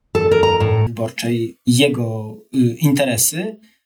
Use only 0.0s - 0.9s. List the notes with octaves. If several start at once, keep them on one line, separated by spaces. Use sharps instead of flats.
A4
A#4
A#5
A2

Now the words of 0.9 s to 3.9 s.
wyborczej jego y, interesy.